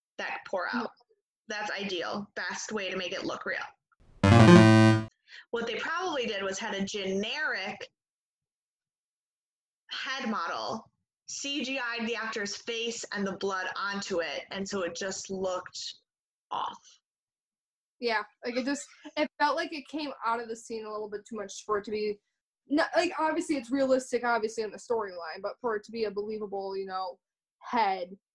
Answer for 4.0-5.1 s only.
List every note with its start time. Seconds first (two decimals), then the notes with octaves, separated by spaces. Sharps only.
4.24 G2
4.32 A#2
4.40 A2
4.48 F3
4.56 A2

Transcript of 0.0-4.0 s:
that pour out. Mm-hmm. That's ideal. Best way to make it look real.